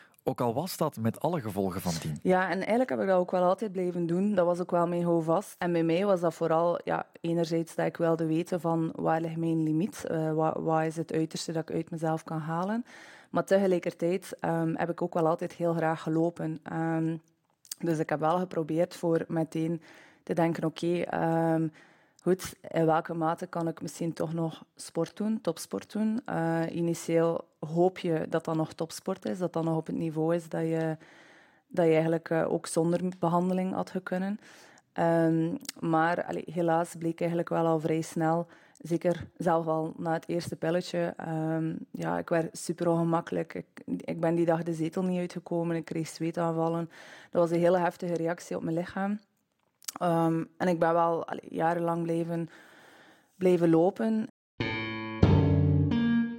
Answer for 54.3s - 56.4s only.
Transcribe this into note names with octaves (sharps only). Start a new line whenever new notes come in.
A2
F#2 D3 B3 C#4
A#3